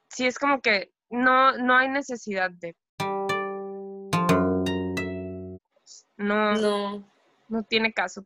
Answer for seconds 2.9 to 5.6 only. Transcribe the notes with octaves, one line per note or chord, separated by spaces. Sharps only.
G3
D5
F3
F#2
A#5
E5